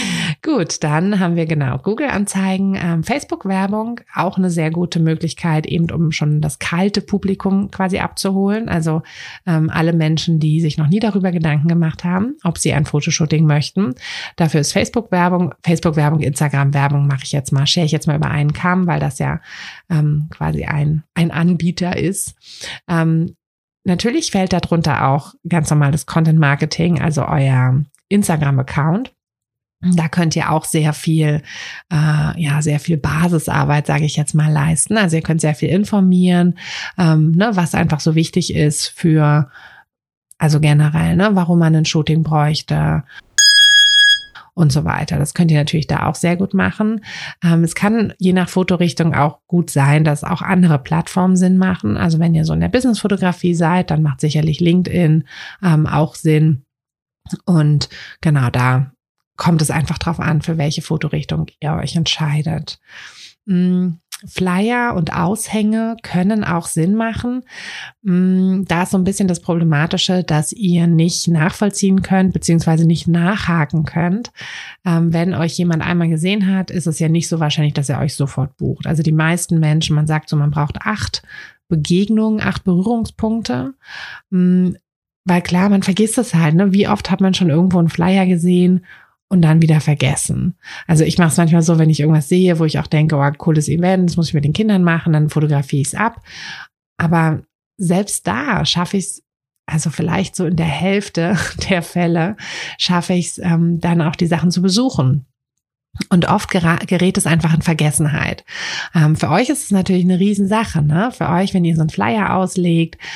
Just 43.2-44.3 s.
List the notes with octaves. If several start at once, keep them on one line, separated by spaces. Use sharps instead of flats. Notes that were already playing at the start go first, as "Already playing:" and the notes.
G#6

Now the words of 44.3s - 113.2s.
und so weiter. Das könnt ihr natürlich da auch sehr gut machen. Ähm, es kann je nach Fotorichtung auch gut sein, dass auch andere Plattformen Sinn machen. Also wenn ihr so in der Businessfotografie seid, dann macht sicherlich LinkedIn ähm, auch Sinn. Und genau da kommt es einfach drauf an, für welche Fotorichtung ihr euch entscheidet. Mm, Flyer und Aushänge können auch Sinn machen. Mm, da ist so ein bisschen das Problematische, dass ihr nicht nachvollziehen könnt, beziehungsweise nicht nachhaken könnt. Ähm, wenn euch jemand einmal gesehen hat, ist es ja nicht so wahrscheinlich, dass er euch sofort bucht. Also die meisten Menschen, man sagt so, man braucht acht Begegnungen, acht Berührungspunkte. Mm, weil klar, man vergisst es halt, ne? Wie oft hat man schon irgendwo einen Flyer gesehen und dann wieder vergessen. Also ich mache es manchmal so, wenn ich irgendwas sehe, wo ich auch denke, oh, cooles Event, das muss ich mit den Kindern machen, dann fotografiere ich es ab. Aber selbst da schaffe ich es, also vielleicht so in der Hälfte der Fälle, schaffe ich es ähm, dann auch die Sachen zu besuchen. Und oft gerät es einfach in Vergessenheit. Ähm, für euch ist es natürlich eine Riesensache, ne? Für euch, wenn ihr so einen Flyer auslegt,